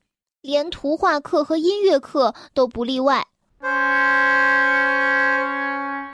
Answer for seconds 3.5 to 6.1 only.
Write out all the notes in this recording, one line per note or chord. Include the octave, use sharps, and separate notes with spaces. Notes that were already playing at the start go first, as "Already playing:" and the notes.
C#4 C5